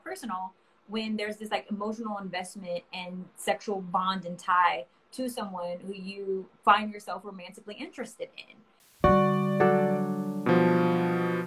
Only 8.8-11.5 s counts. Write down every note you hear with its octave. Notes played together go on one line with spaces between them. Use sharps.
D3 G3 F#4 D5
F#3 D4 A4
B2 F3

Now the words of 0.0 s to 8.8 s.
personal when there's this like emotional investment and sexual bond and tie to someone who you find yourself romantically interested in